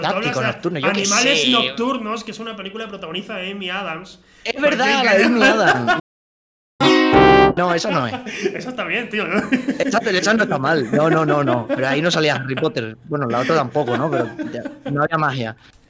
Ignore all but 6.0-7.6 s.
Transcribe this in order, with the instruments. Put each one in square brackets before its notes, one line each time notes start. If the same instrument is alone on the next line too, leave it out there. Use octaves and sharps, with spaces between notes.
[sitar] C4 D#4 F#4
[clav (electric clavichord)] C2 D3 D#3 [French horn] G4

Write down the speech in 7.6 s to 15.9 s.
No, esa no es. Esa está bien, tío. Esa, esa no está mal. No, no, no, no. Pero ahí no salía Harry Potter. Bueno, la otra tampoco, ¿no? Pero ya, no había magia.